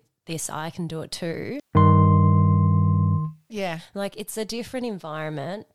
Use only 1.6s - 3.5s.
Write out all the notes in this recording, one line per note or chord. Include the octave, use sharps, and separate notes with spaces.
G2 D#3 C6